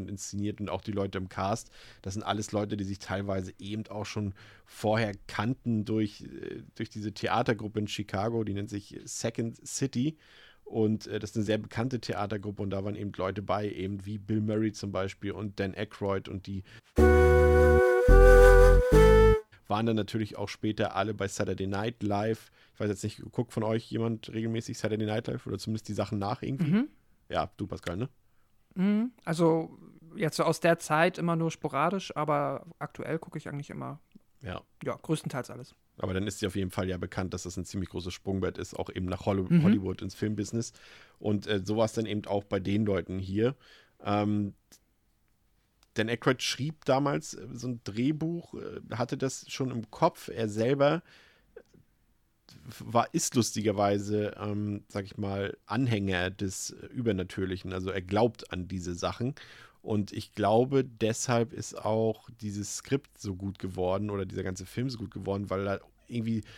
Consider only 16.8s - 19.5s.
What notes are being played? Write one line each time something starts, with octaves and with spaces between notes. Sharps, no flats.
D#2 F#4 B4
F1 G4
G#1 A4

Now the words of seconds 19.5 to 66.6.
waren dann natürlich auch später alle bei Saturday Night Live. Ich weiß jetzt nicht, guckt von euch jemand regelmäßig Saturday Night Live oder zumindest die Sachen nach irgendwie? Mhm. Ja, du Pascal, ne? Mhm. Also jetzt so aus der Zeit immer nur sporadisch, aber aktuell gucke ich eigentlich immer. Ja. Ja, größtenteils alles. Aber dann ist sie auf jeden Fall ja bekannt, dass das ein ziemlich großes Sprungbrett ist, auch eben nach Hollywood, mhm. Hollywood ins Filmbusiness. Und äh, so war es dann eben auch bei den Leuten hier. Ähm, Dan Aykroyd schrieb damals äh, so ein Drehbuch, äh, hatte das schon im Kopf. Er selber war, ist lustigerweise, ähm, sag ich mal, Anhänger des Übernatürlichen. Also er glaubt an diese Sachen. Und ich glaube, deshalb ist auch dieses Skript so gut geworden oder dieser ganze Film so gut geworden, weil da irgendwie